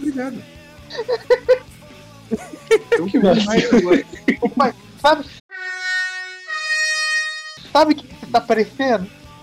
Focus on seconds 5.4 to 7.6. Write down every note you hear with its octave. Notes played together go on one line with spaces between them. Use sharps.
F#4
D#5